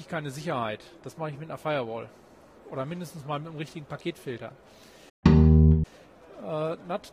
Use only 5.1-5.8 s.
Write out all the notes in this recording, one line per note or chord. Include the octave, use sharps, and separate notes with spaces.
D#2